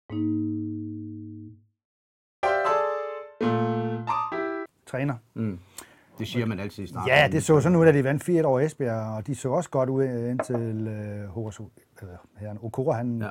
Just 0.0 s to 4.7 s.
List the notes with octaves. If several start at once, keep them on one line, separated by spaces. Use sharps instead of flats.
G#2 A#3 D#4
G4 C5 D5 E5 F5 G5
G#4 A4 D5 A5 C6 E6
A#2 A3
A5 A#5 C6 D6 D#6
E4 G4 E5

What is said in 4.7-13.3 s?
træner. Mm. Det siger man altid i starten. Ja, det så sådan ud, at de vandt 4 over Esbjerg, og de så også godt ud indtil uh, Horace, uh, herren Okora, han ja.